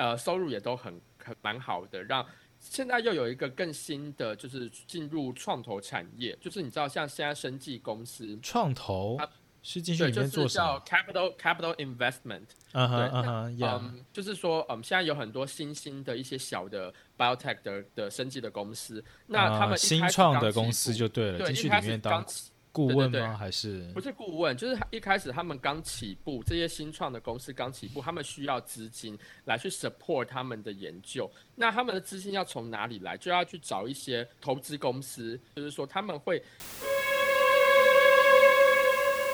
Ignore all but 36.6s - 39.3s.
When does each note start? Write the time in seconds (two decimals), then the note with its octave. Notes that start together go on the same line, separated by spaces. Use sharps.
36.83 C5 C#5